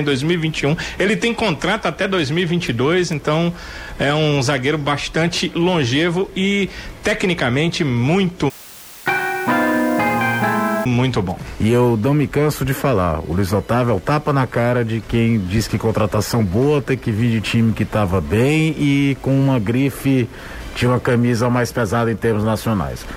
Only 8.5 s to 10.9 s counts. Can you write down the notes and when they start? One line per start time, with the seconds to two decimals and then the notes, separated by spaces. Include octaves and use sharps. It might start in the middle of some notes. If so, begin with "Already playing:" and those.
9.07 F#4 G5
9.48 B3 D#4 F4 B4 C5 F5
9.98 E2 A#2 G#4 C5
10.19 A#2 G5
10.42 G#3 A3 E4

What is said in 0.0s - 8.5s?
em 2021. Ele tem contrato até 2022, então é um zagueiro bastante longevo e tecnicamente muito,